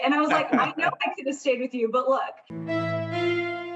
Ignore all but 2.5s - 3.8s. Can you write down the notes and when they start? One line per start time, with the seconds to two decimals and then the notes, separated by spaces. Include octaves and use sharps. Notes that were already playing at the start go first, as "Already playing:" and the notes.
Already playing: A2 E3
2.67 E4 E5
3.13 F4 F5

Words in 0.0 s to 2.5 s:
And I was like, I know I could have stayed with you, but look,